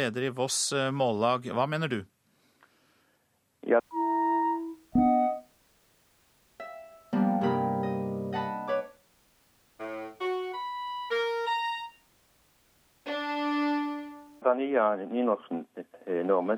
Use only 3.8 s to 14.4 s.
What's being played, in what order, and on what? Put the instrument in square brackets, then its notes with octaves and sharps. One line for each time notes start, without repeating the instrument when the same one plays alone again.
[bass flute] E4 [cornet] A#5
[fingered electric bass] B3 D4 [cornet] D#5 [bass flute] F#5
[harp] E5
F3 G3 A#3 B3 D4
G2 C3 A#3 D#4 A#4 B5
D#5
D#5 F#5 A5 B5
B4 C#5 D6
[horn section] A2
F#4
B5
A#4
A#5
[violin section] D4